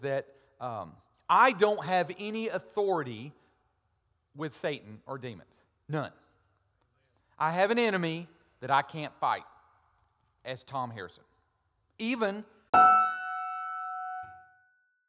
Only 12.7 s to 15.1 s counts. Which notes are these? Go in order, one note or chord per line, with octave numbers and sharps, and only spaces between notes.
F#5 E6